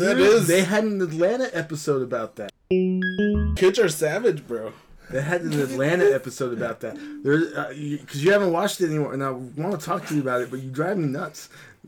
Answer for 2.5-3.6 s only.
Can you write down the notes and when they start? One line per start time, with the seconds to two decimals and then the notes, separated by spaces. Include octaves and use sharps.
2.71 F#3
3.02 G#6
3.18 G#3
3.34 D#2